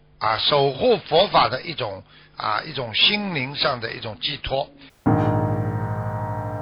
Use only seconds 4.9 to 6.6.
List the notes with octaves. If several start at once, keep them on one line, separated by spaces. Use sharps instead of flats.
A#1 G#2 D#3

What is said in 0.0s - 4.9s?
啊守护佛法的一种啊一种心灵上的一种寄托。